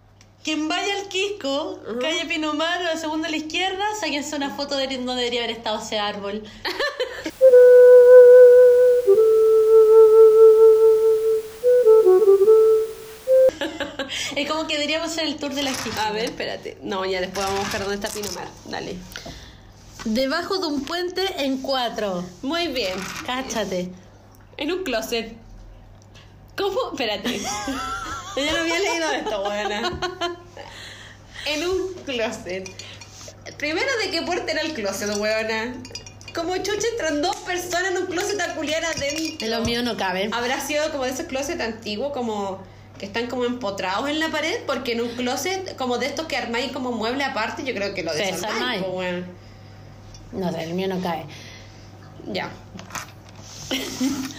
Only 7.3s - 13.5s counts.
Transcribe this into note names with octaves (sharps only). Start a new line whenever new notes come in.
C5
B4
G4
A4
B4
A4
F#4
A4
G4
G4
A4
C5